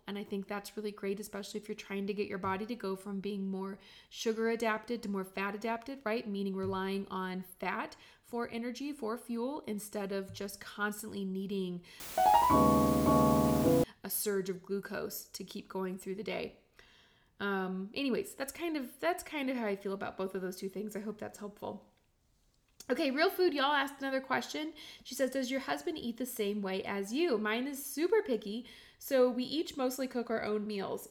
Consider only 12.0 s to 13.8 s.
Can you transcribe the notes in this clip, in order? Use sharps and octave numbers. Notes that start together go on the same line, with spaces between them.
F#5
G#5
A#5
B5
D#2 C#3 G#3 B3 C#6
D#2 C#3 G#3 B3 C#6
C#3 E3 B3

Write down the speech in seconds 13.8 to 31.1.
a surge of glucose to keep going through the day. Um, anyways, that's kind of that's kind of how I feel about both of those two things. I hope that's helpful. Okay, real food, y'all asked another question. She says, Does your husband eat the same way as you? Mine is super picky, so we each mostly cook our own meals.